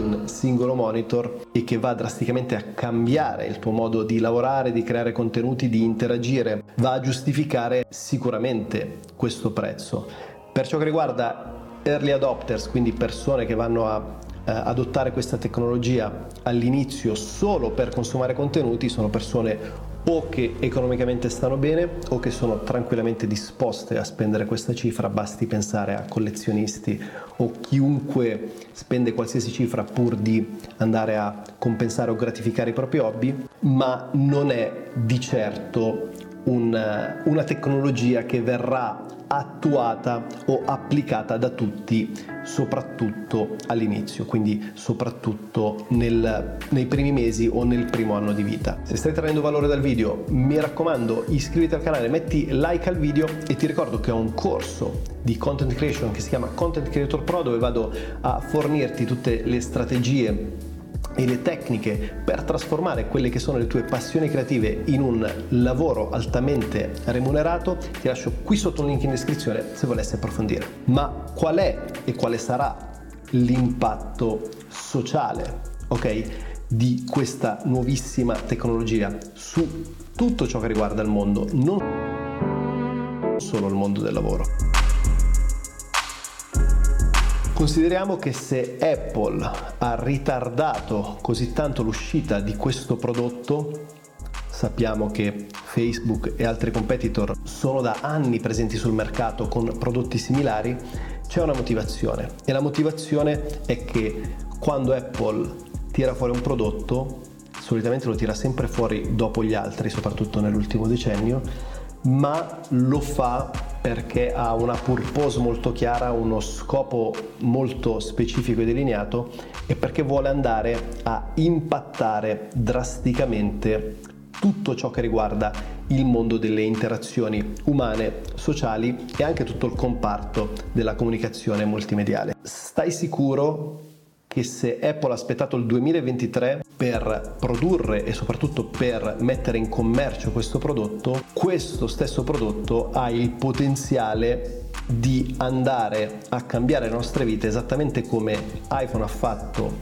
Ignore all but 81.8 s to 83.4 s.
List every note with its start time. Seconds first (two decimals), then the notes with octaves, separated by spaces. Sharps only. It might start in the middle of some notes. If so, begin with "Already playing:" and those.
Already playing: E1 D2 D3 A3 C#4 E4
82.40 D2 D3 G3 B3
83.22 F#3 A3 E4 A4